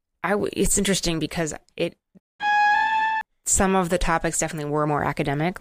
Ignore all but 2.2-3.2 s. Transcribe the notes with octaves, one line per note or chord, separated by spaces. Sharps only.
G#5
A5